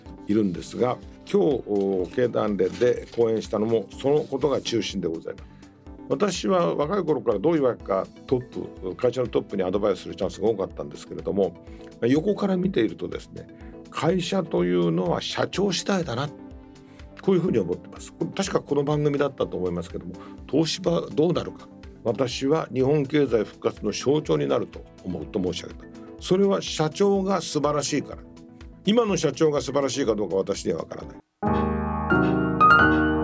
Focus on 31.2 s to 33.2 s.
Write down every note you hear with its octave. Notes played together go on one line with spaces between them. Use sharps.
D#2 D#3 G#3
C3 D#3 F#3 F6
D#6
F6
D#2 D#3 A#3 F#6